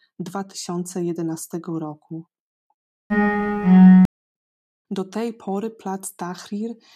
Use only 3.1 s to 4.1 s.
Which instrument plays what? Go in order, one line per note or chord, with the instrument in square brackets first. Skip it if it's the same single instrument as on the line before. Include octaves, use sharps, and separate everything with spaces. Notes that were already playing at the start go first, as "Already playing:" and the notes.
Already playing: [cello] G#3
F#3